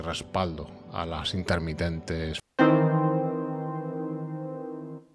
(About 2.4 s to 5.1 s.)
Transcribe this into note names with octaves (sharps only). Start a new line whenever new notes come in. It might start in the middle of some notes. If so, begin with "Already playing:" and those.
D#3 E3 C4 C5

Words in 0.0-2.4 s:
respaldo a las intermitentes